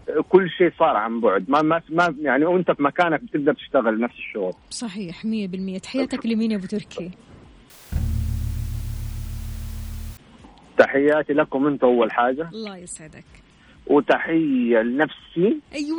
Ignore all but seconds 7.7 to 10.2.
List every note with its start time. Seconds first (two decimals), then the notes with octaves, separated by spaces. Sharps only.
7.92 D#1 A2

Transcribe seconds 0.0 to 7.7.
كل شيء صار عن بعد. ما ما, ما يعني وأنت في مكانك بتقدر تشتغل نفس الشغل. صحيح 100% تحياتك لمين يا أبو تركي.